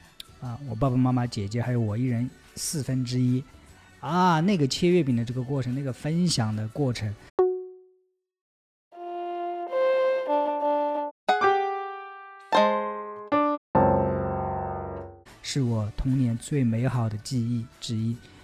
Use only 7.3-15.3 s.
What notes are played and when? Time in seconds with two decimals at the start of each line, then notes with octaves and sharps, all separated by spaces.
7.39 F#4
8.98 F4
9.69 C5
10.29 D4
10.62 D4
11.29 G#4 F#5
11.41 G4 G5 D6
12.52 G#3 C5 A5
13.32 D4
13.75 C#2 F#2 C4 C#5 A5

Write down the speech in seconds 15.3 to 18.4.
是我童年最美好的记忆之一。